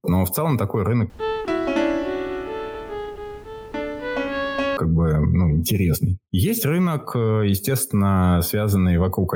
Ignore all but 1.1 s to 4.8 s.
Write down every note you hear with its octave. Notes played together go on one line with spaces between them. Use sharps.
A4
E4 F#4
C#4
D4 E4
F#4
A4
G#4
G#4
A4
D4 A4
B4
C#4
C#5
C#4